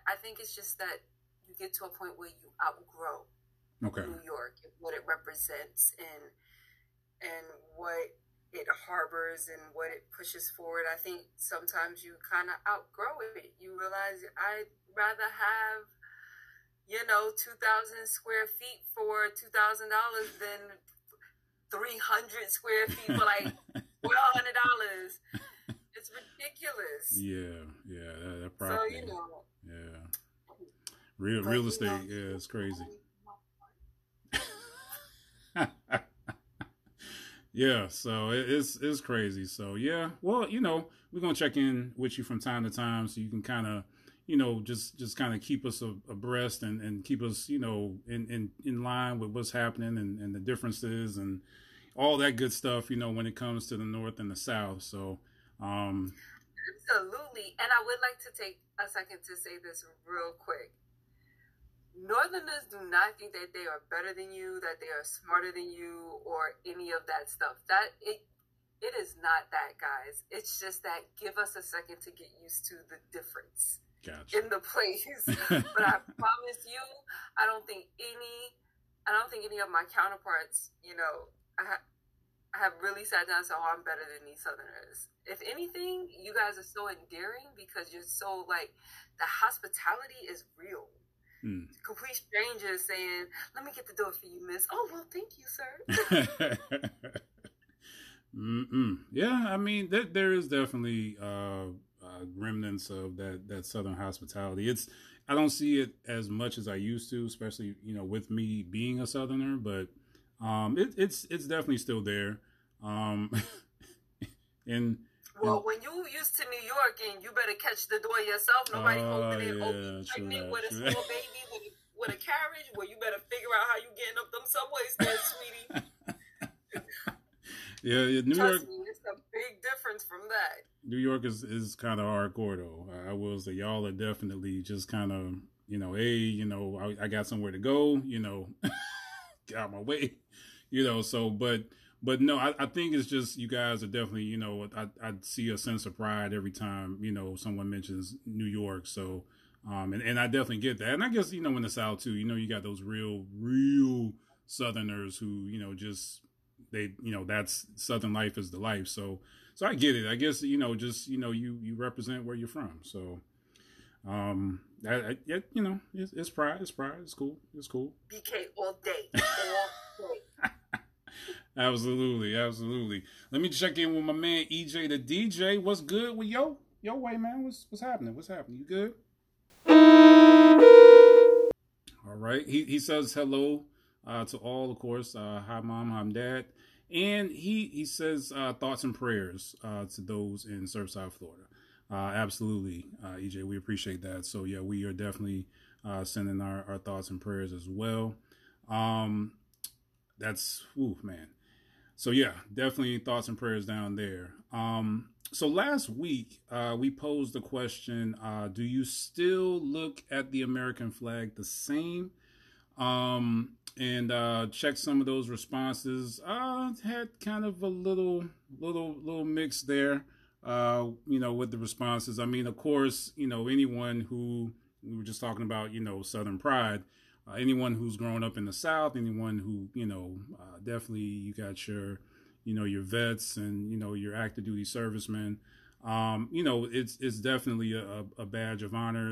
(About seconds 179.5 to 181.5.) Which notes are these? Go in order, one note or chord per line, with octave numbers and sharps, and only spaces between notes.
D#4 E4
A#4 B4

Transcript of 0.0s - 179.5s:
I think it's just that you get to a point where you outgrow Okay. New York what it represents and and what it harbors and what it pushes forward. I think sometimes you kind of outgrow it. You realize I'd rather have, you know, 2,000 square feet for $2,000 than 300 square feet for like $1,200. It's ridiculous. Yeah, yeah, that, that property. So, you know. Yeah. Real, real estate, know, yeah, it's crazy. yeah, so it's it's crazy. So yeah, well, you know, we're gonna check in with you from time to time so you can kind of, you know, just just kind of keep us abreast and and keep us, you know, in in in line with what's happening and and the differences and all that good stuff. You know, when it comes to the north and the south. So. um Absolutely, and I would like to take a second to say this real quick Northerners do not think that they are better than you, that they are smarter than you, or any of that stuff. That it it is not that, guys. It's just that give us a second to get used to the difference gotcha. in the place. but I promise you, I don't think any, I don't think any of my counterparts, you know, I, ha- I have really sat down and said, "Oh, I'm better than these Southerners." If anything, you guys are so endearing because you're so like the hospitality is real Mm. Complete strangers saying, "Let me get the door for you, Miss." Oh well, thank you, sir. Mm-mm. Yeah, I mean, there, there is definitely uh, uh, remnants of that that Southern hospitality. It's I don't see it as much as I used to, especially you know with me being a Southerner, but um, it, it's it's definitely still there. Um, and well, when you used to New York and you better catch the door yourself, nobody oh, open it, yeah, open pregnant with a small baby with a, with a carriage, well, you better figure out how you getting up them subways there, sweetie. yeah, yeah, New Trust York. Me, it's a big difference from that. New York is is kind of hardcore though. I will say y'all are definitely just kind of you know, hey, you know, I, I got somewhere to go, you know, got my way, you know. So, but but no, I, I, think it's just you guys are definitely, you know, I, I see a sense of pride every time, you know, someone mentions New York. So, um, and, and I definitely get that. And I guess, you know, in the South too, you know, you got those real, real Southerners who, you know, just, they, you know, that's Southern life is the life. So, so I get it. I guess, you know, just, you know, you, you represent where you're from. So, um, I you know, it's, it's pride. It's pride. It's cool. It's cool. BK all day. All day. Absolutely, absolutely. Let me check in with my man EJ the DJ. What's good with yo? Yo way man, what's what's happening? What's happening? You good?